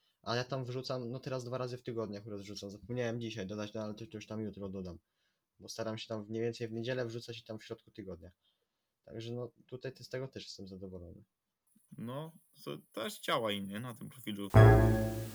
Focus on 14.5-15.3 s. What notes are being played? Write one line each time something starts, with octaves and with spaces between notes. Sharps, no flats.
A#1 A2 G#6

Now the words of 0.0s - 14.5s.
Ale ja tam wrzucam, no teraz dwa razy w tygodniu akurat wrzucam. Zapomniałem dzisiaj dodać, no ale to, to już tam jutro dodam. Bo staram się tam mniej więcej w niedzielę wrzucać i tam w środku tygodnia. Także no tutaj z tego też jestem zadowolony. No, to też działa innie na tym profilu.